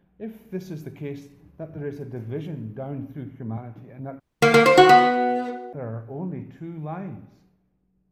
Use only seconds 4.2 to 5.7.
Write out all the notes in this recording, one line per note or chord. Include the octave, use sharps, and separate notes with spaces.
A#3
A#3
C5
F#4
B3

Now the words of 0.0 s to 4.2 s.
If this is the case, that there is a division down through humanity and that